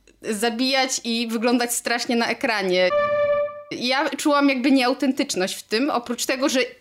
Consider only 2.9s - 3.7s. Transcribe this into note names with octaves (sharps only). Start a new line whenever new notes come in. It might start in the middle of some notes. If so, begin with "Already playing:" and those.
Already playing: D5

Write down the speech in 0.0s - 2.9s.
zabijać i wyglądać strasznie na ekranie.